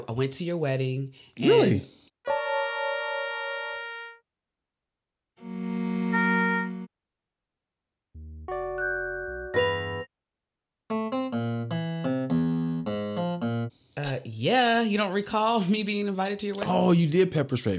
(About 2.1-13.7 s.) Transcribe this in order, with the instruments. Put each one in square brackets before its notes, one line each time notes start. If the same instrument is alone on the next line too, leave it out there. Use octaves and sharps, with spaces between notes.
[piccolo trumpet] A#4 [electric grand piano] C#5 D5 A5
[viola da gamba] F#3 A#3
[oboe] A#4
[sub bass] D#2
[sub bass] F1 [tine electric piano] F#4 D5
[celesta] F#6 G6
[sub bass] B1
[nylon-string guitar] E2 B4 [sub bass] G2 [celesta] A#6 F7
[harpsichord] A3
C4
A#2
E3
C3
E2
G#2
F3
A#2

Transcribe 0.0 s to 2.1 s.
I went to your wedding. And, Really?